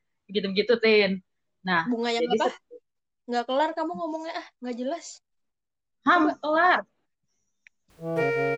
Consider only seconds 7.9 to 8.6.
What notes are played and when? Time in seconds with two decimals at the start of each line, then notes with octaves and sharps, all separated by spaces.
7.99 E3
8.16 C#3 A#4
8.33 C#3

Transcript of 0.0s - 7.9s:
gitu gitu tin. Nah bunga yang apa? nggak kelar kamu ngomongnya ah nggak jelas. Ham kelar.